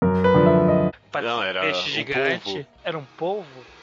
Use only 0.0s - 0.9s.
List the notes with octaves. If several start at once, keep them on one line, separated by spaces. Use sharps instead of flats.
F#2 A#4
B4
D3 F3
E5
D#5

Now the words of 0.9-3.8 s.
não, era peixe um gigante. Polvo. Era um polvo?